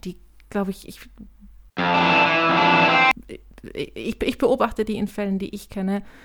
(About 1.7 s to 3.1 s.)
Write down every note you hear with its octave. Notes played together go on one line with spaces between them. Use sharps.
F2
D4
E3
E3
F2
D4
E3
C4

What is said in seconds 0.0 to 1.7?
Die, glaube ich, ich